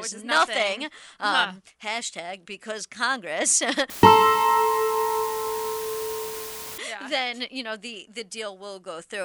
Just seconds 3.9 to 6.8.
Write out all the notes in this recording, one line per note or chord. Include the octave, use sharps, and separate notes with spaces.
A4 A#5 C6 E6